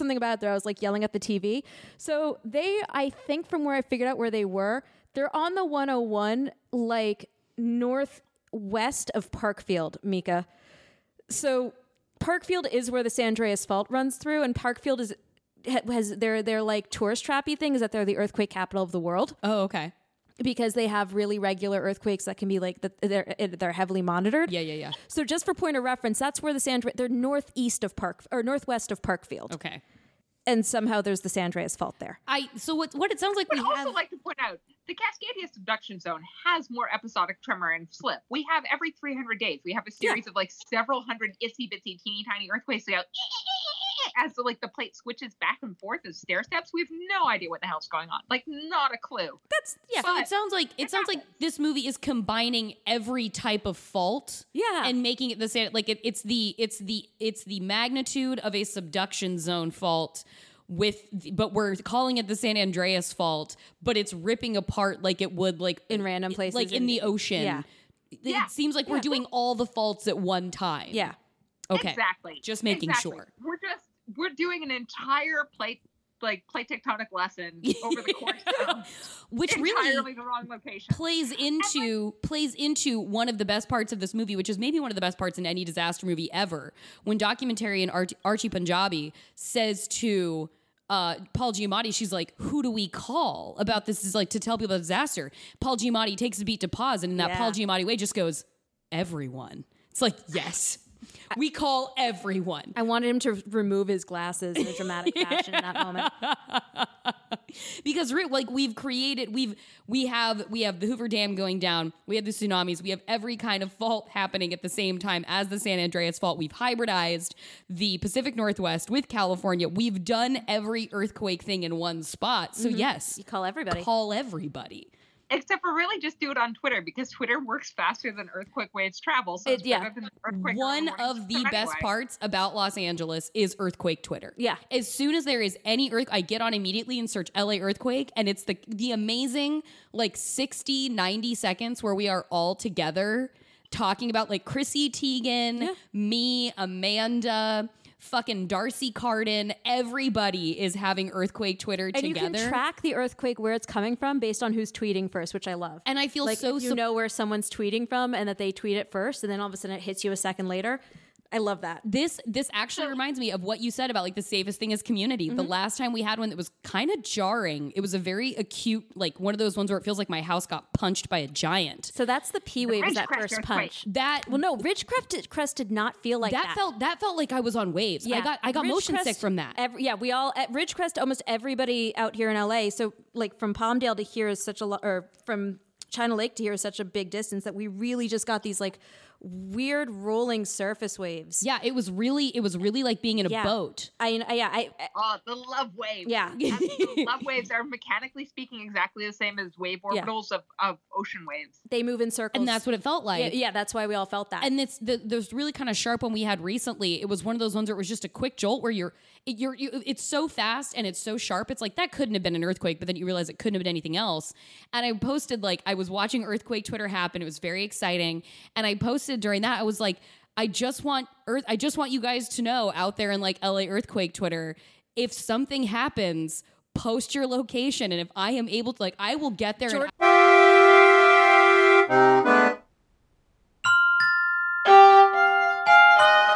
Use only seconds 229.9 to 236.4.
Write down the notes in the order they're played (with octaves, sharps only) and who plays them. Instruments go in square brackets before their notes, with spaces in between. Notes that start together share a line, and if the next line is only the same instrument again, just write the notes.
[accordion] F4 G4 E5 F5 G5
C3 C4 D#4
G#3 A3 B3 D4 B4
[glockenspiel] C6 F6 F7
A6
[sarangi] G4
F5
[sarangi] F5 [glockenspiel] G#5
[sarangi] D#5 [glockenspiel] C6 F#6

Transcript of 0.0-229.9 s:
something about it that I was like yelling at the TV. So they, I think, from where I figured out where they were, they're on the 101, like northwest of Parkfield, Mika. So Parkfield is where the San Andreas Fault runs through, and Parkfield is has their their like tourist trappy thing is that they're the earthquake capital of the world Oh, okay. Because they have really regular earthquakes that can be like the, they're they're heavily monitored. Yeah. Yeah. Yeah. So just for point of reference, that's where the San they're northeast of Park or northwest of Parkfield, Okay. and somehow there's the San Andreas Fault there. I so what what it sounds like But we also have. like to point out the Cascadia subduction zone has more episodic tremor and slip. We have every 300 days. We have a series of like several hundred itsy bitsy teeny tiny earthquakes. that go as the, like the plate switches back and forth as stair steps. We have no idea what the hell's going on. Like not a clue. That's yeah. so but it sounds like it it sounds like this movie is combining every type of fault Yeah. and making it the same like it, it's the it's the it's the magnitude of a subduction zone fault with the- but we're calling it the San Andreas fault but it's ripping apart like it would like In random places like in in- the ocean yeah. it Yeah. seems like we're doing all the faults at one time yeah. okay Exactly. just making Exactly. sure We're just we're doing an entire plate like plate tectonic lesson over the course of Which really the wrong location. plays into plays into one of the best parts of this movie, which is maybe one of the best parts in any disaster movie ever. When documentarian Ar- Archie Panjabi says to uh, Paul Giamatti, she's like, "Who do we call about this?" Is like to tell people about disaster. Paul Giamatti takes a beat to pause, and in that Yeah. Paul Giamatti way, just goes, "Everyone." It's like, yes, we call everyone. I wanted him to remove his glasses in a dramatic fashion in that moment. because like we've created we've we have we have the Hoover Dam going down. We have the tsunamis. We have every kind of fault happening at the same time as the San Andreas fault. We've hybridized the Pacific Northwest with California. We've done every earthquake thing in one spot. So mm-hmm. yes. You call everybody. call everybody Except for really just do it on Twitter because Twitter works faster than earthquake waves travel. So It- yeah. than one of the best anyway. parts about Los Angeles is earthquake Twitter. Yeah. As soon as there is any earth, I get on immediately and search LA earthquake, and it's the the amazing like 60, 90 seconds where we are all together talking about like Chrissy Teigen, me, Amanda. Fucking D'Arcy Carden, everybody is having earthquake Twitter and together. you can track the earthquake where it's coming from based on who's tweeting first, which I love. And I feel like so you sup- know where someone's tweeting from and that they tweet it first, and then all of a sudden it hits you a second later. I love that. this this actually reminds me of what you said about like the safest thing is community. The Mm-hmm. last time we had one that was kind of jarring. It was a very acute, like one of those ones where it feels like my house got punched by a giant. So that's the P wave, is that first earthquake. punch. That Well, no, Ridgecrest crest did not feel like that, that. felt that felt like I was on waves. Yeah. I got I got motion Ridgecrest- sick from that. Every, yeah, we all at Ridgecrest. Almost everybody out here in LA. So like from Palmdale to here is such a lot, or from China Lake to here is such a big distance that we really just got these like weird rolling surface waves. yeah, it was really it was really like being in a Yeah. boat. I, I yeah, I, I Oh, the love waves. Yeah. The love waves are mechanically speaking exactly the same as wave Yeah. orbitals of, of ocean waves. they move in circles, And that's what it felt like. Yeah, yeah, that's why we all felt that. and it's the there's really kind of sharp one we had recently. It was one of those ones where it was just a quick jolt where you're it, you're you, it's so fast and it's so sharp. It's like that couldn't have been an earthquake, but then you realize it couldn't have been anything else. And I posted like I was watching earthquake Twitter happen. It was very exciting, and I posted during that. I was like, I just want earth. I just want you guys to know out there in like LA earthquake Twitter, if something happens. Post your location, and if I am able to, like, I will get there and